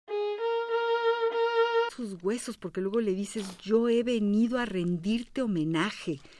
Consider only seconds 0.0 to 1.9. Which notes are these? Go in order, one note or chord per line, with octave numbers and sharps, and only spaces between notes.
G#4
A#4
A#4
A#4